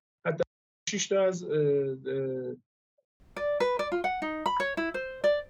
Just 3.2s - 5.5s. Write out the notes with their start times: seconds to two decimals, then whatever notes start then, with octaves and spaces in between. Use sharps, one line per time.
3.36 D5
3.60 B4
3.79 D5
3.92 F4
4.04 F#5
4.22 D#4
4.46 B5
4.60 C#5
4.77 E4
4.94 C5
5.24 D5